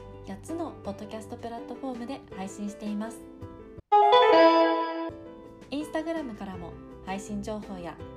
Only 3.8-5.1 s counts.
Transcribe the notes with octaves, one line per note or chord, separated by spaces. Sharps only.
G#4
F5
B4
A4
E4